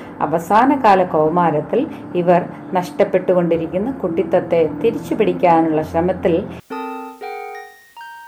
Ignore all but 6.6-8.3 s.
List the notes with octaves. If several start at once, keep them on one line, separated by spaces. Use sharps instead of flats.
C4 A4 A#4 A5 D#6
G#4 A#4 F#5 G5
A#6
A#5 G6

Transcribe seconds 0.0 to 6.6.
അവസാനകാല കൗമാരത്തിൽ ഇവർ നഷ്ടപ്പെട്ടുകൊണ്ടിരിക്കുന്ന കുട്ടിത്തത്തെ തിരിച്ചു പിടിക്കാനുള്ള ശ്രമത്തിൽ